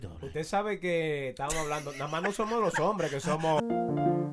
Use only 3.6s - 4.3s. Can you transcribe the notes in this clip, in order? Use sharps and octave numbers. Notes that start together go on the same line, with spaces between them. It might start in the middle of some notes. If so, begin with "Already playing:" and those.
Already playing: A#3
F3 F5
D3
F5
F3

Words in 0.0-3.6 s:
eh, usted sabe que estábamos hablando, nada más no somos los hombres que somos...